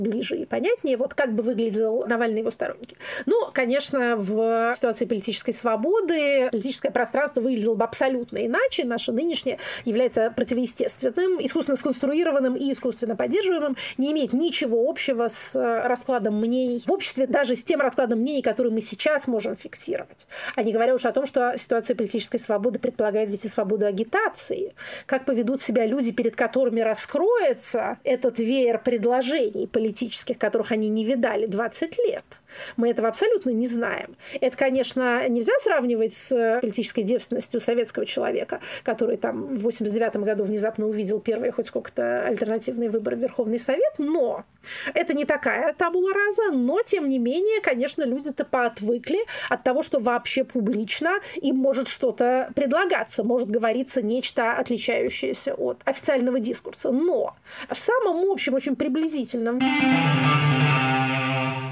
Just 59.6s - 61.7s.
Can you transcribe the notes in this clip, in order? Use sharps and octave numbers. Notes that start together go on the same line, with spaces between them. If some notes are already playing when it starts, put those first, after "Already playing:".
C4
D4
C4
E3
D3
C3
D3
D3
C3
D3
C3